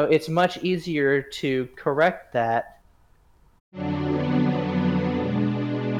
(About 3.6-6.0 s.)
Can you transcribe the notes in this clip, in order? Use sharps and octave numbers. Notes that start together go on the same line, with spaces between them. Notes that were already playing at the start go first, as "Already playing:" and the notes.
F2 D3 F#3 D4
B3
B3
D4
B2 G#3 D4
D4